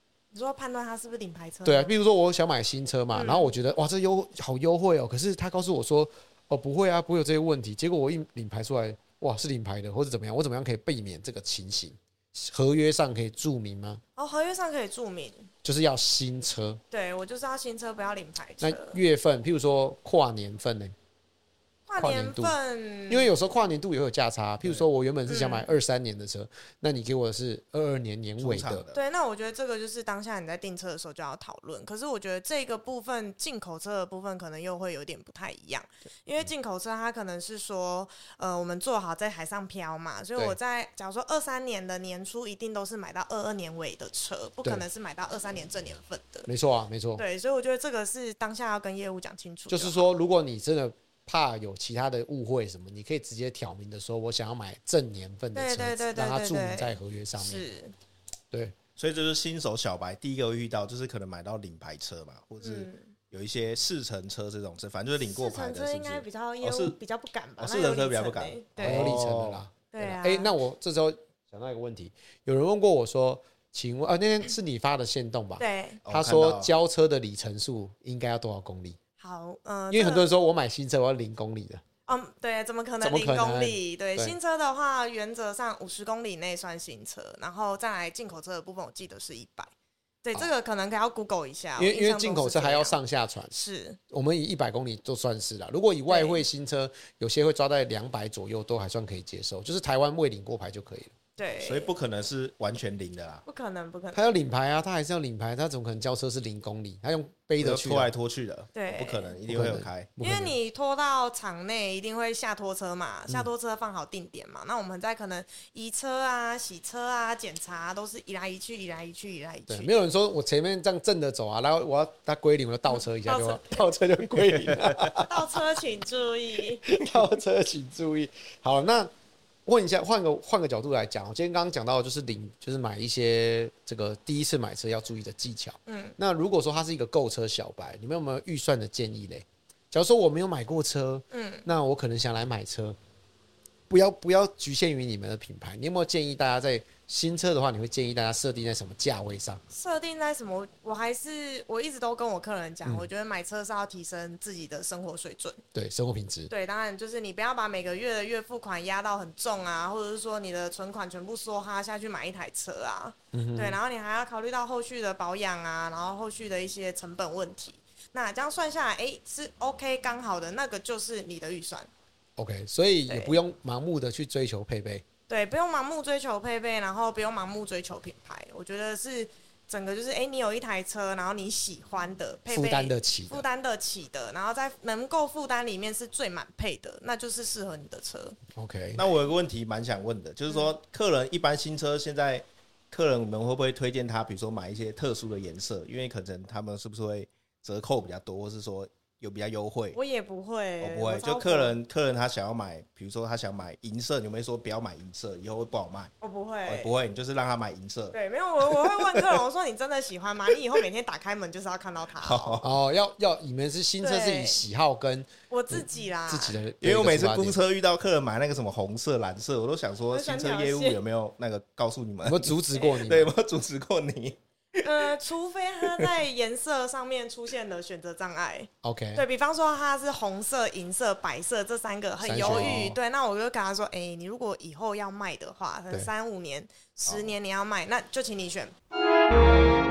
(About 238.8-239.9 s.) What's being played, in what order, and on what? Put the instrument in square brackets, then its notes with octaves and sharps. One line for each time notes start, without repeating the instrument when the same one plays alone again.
[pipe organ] E4 F4 G#4 [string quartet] F#5 F6
[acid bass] C#2 [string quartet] C#3 E3 F3 [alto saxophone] A#3 [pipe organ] A#4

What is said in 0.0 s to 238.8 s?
你说判断它是不是领牌车？对啊，比如说我想买新车嘛，嗯、然后我觉得哇，这优好优惠哦，可是他告诉我说哦，不会啊，不会有这些问题。结果我一领牌出来，哇，是领牌的，或者怎么样？我怎么样可以避免这个情形？合约上可以注明吗？哦，合约上可以注明，就是要新车。对，我就是要新车，不要领牌车。那月份，譬如说跨年份呢？跨年度，因为有时候跨年度也会有价差。譬如说，我原本是想买二三年的车，嗯、那你给我的是二二年年尾的。的对，那我觉得这个就是当下你在订车的时候就要讨论。可是我觉得这个部分进口车的部分可能又会有点不太一样，因为进口车它可能是说，呃，我们做好在海上漂嘛，所以我在假如说二三年的年初一定都是买到二二年尾的车，不可能是买到二三年正年份的。没错啊，没错。对，所以我觉得这个是当下要跟业务讲清楚。就是说，如果你真的。怕有其他的误会什么，你可以直接挑明的说，我想要买正年份的车子，让他注明在合约上面。是，对，所以这是新手小白第一个会遇到，就是可能买到领牌车嘛，或者是有一些试乘车这种，车反正就是领过牌的，是不是？应该比较业务比较不敢吧？试乘车比较不敢，对，有里程的啦。对啊。哎，那我这时候想到一个问题，有人问过我说，请问啊，那天是你发的限动吧？对。他说交车的里程数应该要多少公里？好，嗯，因为很多人说我买新车我要零公里的。嗯，对，怎么可能零公里？对，新车的话，原则上五十公里内算新车，然后再来进口车的部分，我记得是一百。对，这个可能可要 Google 一下，因为因为进口车还要上下传。是，我们以一百公里就算是了。如果以外汇新车，有些会抓在两百左右，都还算可以接受，就是台湾未领过牌就可以了。对，所以不可能是完全零的啦，不可能，不可能。他要领牌啊，他还是要领牌，他怎么可能交车是零公里？他用背着拖来拖去的，对，不可能，一定会有开。因为你拖到场内，一定会下拖车嘛，下拖车放好定点嘛。那我们在可能移车啊、洗车啊、检查，都是移来移去、移来移去、移来移去。对，没有人说我前面这样正着走啊，然后我要他归零，我就倒车一下就倒车就归零了。倒车请注意，倒车请注意。好，那。问一下，换个换个角度来讲，我今天刚刚讲到的就是领，就是买一些这个第一次买车要注意的技巧。嗯，那如果说他是一个购车小白，你们有没有预算的建议嘞？假如说我没有买过车，嗯，那我可能想来买车，不要不要局限于你们的品牌，你有没有建议大家在？新车的话，你会建议大家设定在什么价位上？设定在什么？我还是我一直都跟我客人讲，嗯、我觉得买车是要提升自己的生活水准，对生活品质。对，当然就是你不要把每个月的月付款压到很重啊，或者是说你的存款全部梭哈下去买一台车啊。嗯。对，然后你还要考虑到后续的保养啊，然后后续的一些成本问题。那这样算下来，哎、欸，是 OK 刚好的，那个就是你的预算。OK，所以也不用盲目的去追求配备。对，不用盲目追求配备，然后不用盲目追求品牌。我觉得是整个就是，哎，你有一台车，然后你喜欢的配备，负担得起，负担得起的，然后在能够负担里面是最满配的，那就是适合你的车。OK，那我有个问题蛮想问的，就是说，客人一般新车现在 客人们会不会推荐他，比如说买一些特殊的颜色？因为可能他们是不是会折扣比较多，或是说有比较优惠？我也不会，我不会。就客人客人他想要买，比如说他想买银色，你没说不要买银色，以后会不好卖。我不会，不会，你就是让他买银色。对，没有我我会问客人，我说你真的喜欢吗？你以后每天打开门就是要看到它。哦，要要你们是新车是以喜好跟我自己啦，自己的。因为我每次公车遇到客人买那个什么红色、蓝色，我都想说新车业务有没有那个告诉你们？我阻止过你？对，有没有阻止过你？呃，除非他在颜色上面出现了选择障碍，OK，对，比方说他是红色、银色、白色这三个很犹豫，对，那我就跟他说，哎、欸，你如果以后要卖的话，可能三五年、十年你要卖，那就请你选。